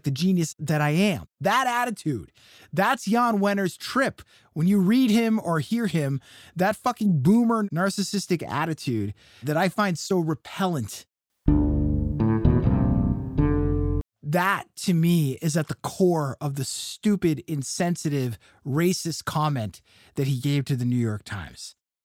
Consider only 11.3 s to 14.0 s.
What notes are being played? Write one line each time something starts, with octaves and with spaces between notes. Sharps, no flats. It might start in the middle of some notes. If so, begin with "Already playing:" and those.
G1 D2 D4
A2
D1 D#2 B2
D1 A#1 G2 C3
F1 D3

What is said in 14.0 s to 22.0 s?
that to me is at the core of the stupid, insensitive, racist comment that he gave to the New York Times.